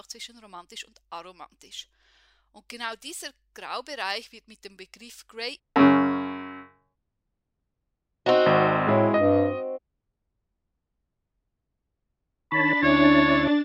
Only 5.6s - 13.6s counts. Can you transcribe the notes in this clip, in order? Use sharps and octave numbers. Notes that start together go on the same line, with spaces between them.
F#2 C#3
C4 D#4 F#4
G#1
A2 G#3 E4
G2 D#5
D#3 D4 C#5 A5 B5 A6
D2 C#4 E4 C#5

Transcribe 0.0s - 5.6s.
auch zwischen romantisch und aromantisch. Und genau dieser Graubereich wird mit dem Begriff Grey